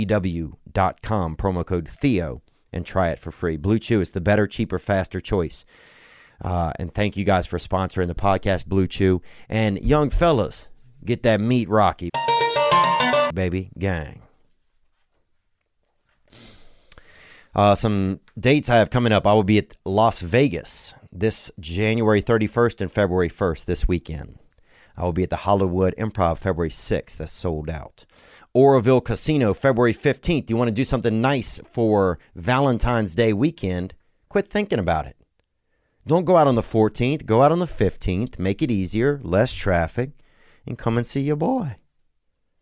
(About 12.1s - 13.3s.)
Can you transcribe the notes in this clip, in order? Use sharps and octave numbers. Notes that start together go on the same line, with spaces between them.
A#5
A#4
A#4
D4
F3
A#5
B3
D4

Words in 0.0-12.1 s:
E W dot com, promo code Theo, and try it for free. Blue Chew is the better, cheaper, faster choice. Uh, and thank you guys for sponsoring the podcast, Blue Chew. And young fellas, get that meat rocky,